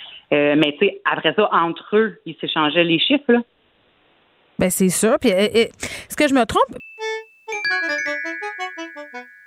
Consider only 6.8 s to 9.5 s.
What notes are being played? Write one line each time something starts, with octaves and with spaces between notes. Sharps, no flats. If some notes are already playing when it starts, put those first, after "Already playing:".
Already playing: E7
A4
A4
G#4 D7
G#6
F#4 F#6
E4
D4 A6
C#7
D4 B6
E4
G#4
F#4
E4
D4
B3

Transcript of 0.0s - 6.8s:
Euh, mais tu sais, après ça, entre eux, ils s'échangeaient les chiffres, là. Ben c'est sûr. Puis, est-ce que je me trompe?